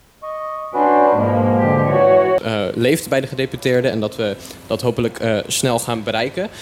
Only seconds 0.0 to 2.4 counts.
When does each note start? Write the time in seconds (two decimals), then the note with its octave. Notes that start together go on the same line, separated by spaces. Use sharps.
0.23 D#5 C#6
0.74 C#4 D4 F#4 B4 C5
1.16 G#2 B2 F3 G#3 A#3
1.59 D3 G4
1.87 E3 F#4 C#5